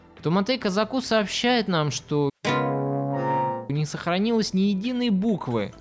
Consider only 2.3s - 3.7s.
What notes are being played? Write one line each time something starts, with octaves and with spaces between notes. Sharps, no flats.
C#3 G#3 B3 F4
A#2 C4 A#5